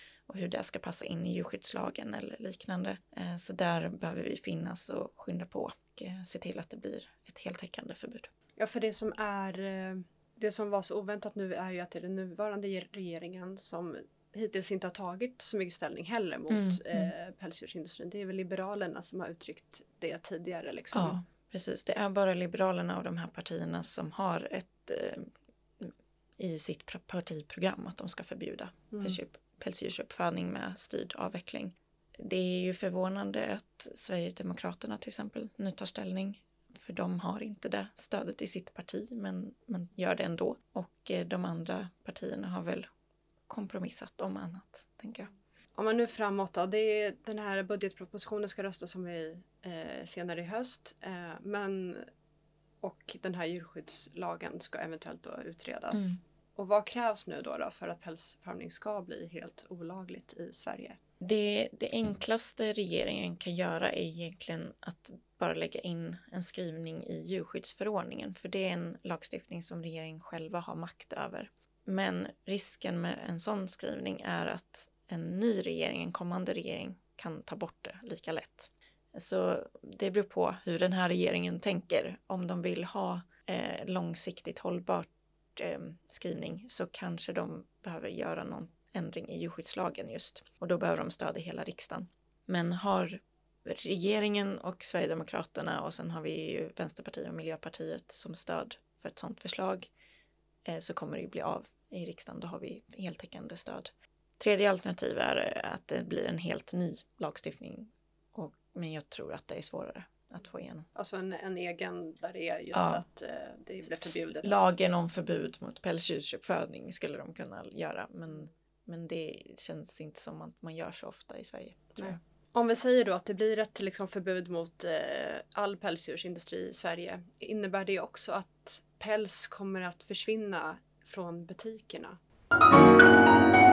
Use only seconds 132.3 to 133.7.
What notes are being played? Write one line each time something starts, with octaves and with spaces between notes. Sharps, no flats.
F6
D#6
F#2 D#3 F#3 A#3 C#6
F#6
A#5
F#5